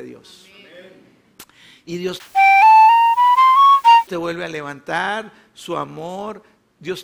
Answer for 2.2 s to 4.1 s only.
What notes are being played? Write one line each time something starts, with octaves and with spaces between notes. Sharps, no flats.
G5
A5
A#5
B5
C6
C#6
A#5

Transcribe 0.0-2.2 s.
Dios. Y Dios